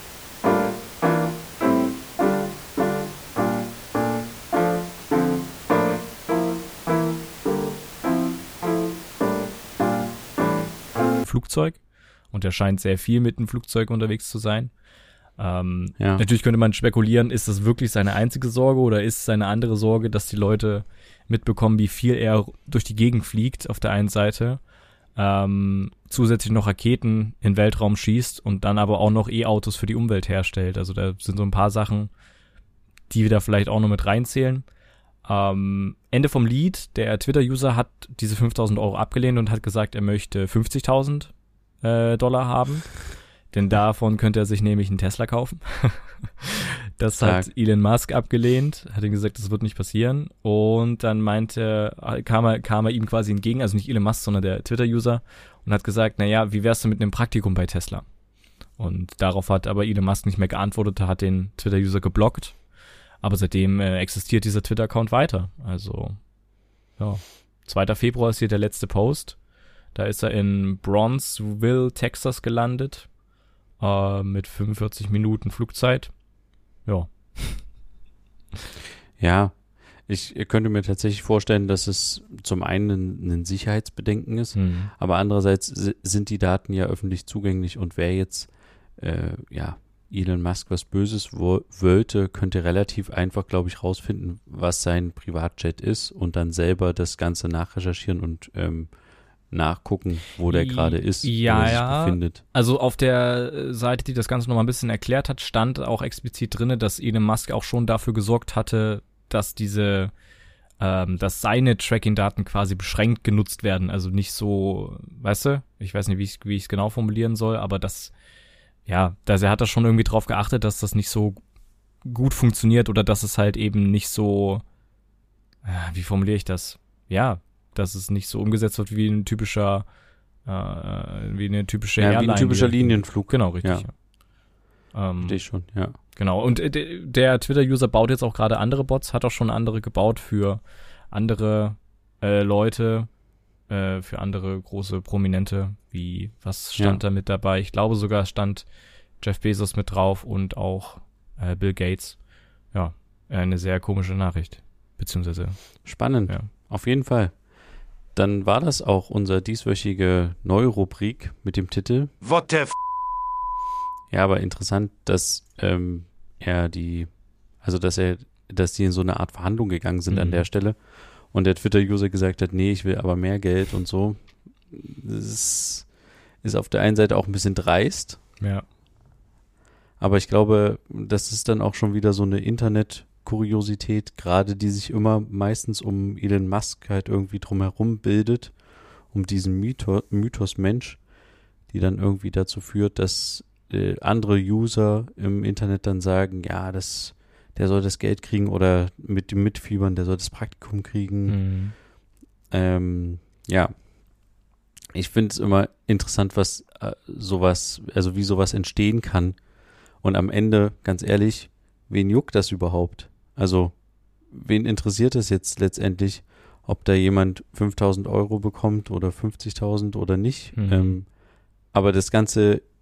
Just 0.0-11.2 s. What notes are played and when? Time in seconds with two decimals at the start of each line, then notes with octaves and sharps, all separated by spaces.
0.44 A2 G3 A#3 D4 F4
1.02 E3 A#3 D4 F4
1.61 A2 G3 C4 E4
2.19 D3 G3 D4 F4
2.77 D3 G3 D4 F4
3.36 A#2 G3 D4 F4
3.95 A#2 A3 D4
4.53 F3 A3 D4 F4
5.11 D3 F3 C4
5.70 A2 F3 A#3 D4 F4
6.29 F3 A#3 E4
6.87 E3 A#3 E4
7.45 D3 G3 A#3
8.04 F3 C4 E4
8.62 F3 A3 E4
9.20 A2 G3 A#3 D4
9.80 A#2 G3 D4 F4
10.38 A2 E3 G3 D4
10.95 A#2 A3 C4 F4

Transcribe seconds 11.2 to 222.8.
Flugzeug. Und er scheint sehr viel mit dem Flugzeug unterwegs zu sein. Ähm, ja. Natürlich könnte man spekulieren, ist das wirklich seine einzige Sorge oder ist seine andere Sorge, dass die Leute mitbekommen, wie viel er durch die Gegend fliegt auf der einen Seite, ähm, zusätzlich noch Raketen in Weltraum schießt und dann aber auch noch E-Autos für die Umwelt herstellt. Also da sind so ein paar Sachen, die wir da vielleicht auch noch mit reinzählen. Ähm, Ende vom Lied, der Twitter-User hat diese 5000 Euro abgelehnt und hat gesagt, er möchte 50.000 äh, Dollar haben. Denn davon könnte er sich nämlich einen Tesla kaufen. das Stark. hat Elon Musk abgelehnt, hat ihm gesagt, das wird nicht passieren. Und dann meinte, kam er, kam er ihm quasi entgegen, also nicht Elon Musk, sondern der Twitter-User, und hat gesagt, naja, wie wär's denn mit einem Praktikum bei Tesla? Und darauf hat aber Elon Musk nicht mehr geantwortet, hat den Twitter-User geblockt. Aber seitdem äh, existiert dieser Twitter-Account weiter. Also, ja. 2. Februar ist hier der letzte Post. Da ist er in Bronzeville, Texas gelandet äh, mit 45 Minuten Flugzeit. Ja. Ja, ich könnte mir tatsächlich vorstellen, dass es zum einen ein, Sicherheitsbedenken ist, mhm. aber andererseits sind die Daten ja öffentlich zugänglich und wer jetzt äh, ja Elon Musk was Böses wo wollte, könnte relativ einfach, glaube ich, rausfinden, was sein Privatjet ist und dann selber das Ganze nachrecherchieren und ähm, nachgucken, wo der gerade ist, ja, wo er sich ja. befindet. Also auf der Seite, die das Ganze nochmal ein bisschen erklärt hat, stand auch explizit drinne, dass Elon Musk auch schon dafür gesorgt hatte, dass diese, ähm, dass seine Tracking-Daten quasi beschränkt genutzt werden. Also nicht so, weißt du, ich weiß nicht, wie ich wie ich es genau formulieren soll, aber das, ja, dass er hat da schon irgendwie drauf geachtet, dass das nicht so gut funktioniert oder dass es halt eben nicht so, äh, wie formuliere ich das? Ja, dass es nicht so umgesetzt wird wie ein typischer, äh, wie eine typische ja, Airline. Wie ein typischer Linienflug. Genau, richtig. Ja. Ähm, ich schon, ja. Genau. Und äh, der Twitter-User baut jetzt auch gerade andere Bots, hat auch schon andere gebaut für andere äh, Leute, äh, für andere große Prominente, wie, was stand ja. da mit dabei? Ich glaube sogar stand Jeff Bezos mit drauf und auch äh, Bill Gates. Ja, eine sehr komische Nachricht. Beziehungsweise. Spannend. Ja. Auf jeden Fall. Dann war das auch unser dieswöchige Neurubrik mit dem Titel What the f Ja, aber interessant, dass ähm, er die, also dass er, dass die in so eine Art Verhandlung gegangen sind mhm. an der Stelle und der Twitter-User gesagt hat, nee, ich will aber mehr Geld und so. Das ist, ist auf der einen Seite auch ein bisschen dreist. Ja. Aber ich glaube, das ist dann auch schon wieder so eine Internet- Kuriosität, gerade die sich immer meistens um Elon Musk halt irgendwie drumherum bildet, um diesen Mythos, Mythos Mensch, die dann irgendwie dazu führt, dass äh, andere User im Internet dann sagen, ja, das, der soll das Geld kriegen oder mit dem Mitfiebern, der soll das Praktikum kriegen. Mhm. Ähm, ja. Ich finde es immer interessant, was äh, sowas, also wie sowas entstehen kann. Und am Ende, ganz ehrlich, wen juckt das überhaupt? Also, wen interessiert es jetzt letztendlich, ob da jemand 5000 Euro bekommt oder 50.000 oder nicht? Mhm. Ähm, aber das Ganze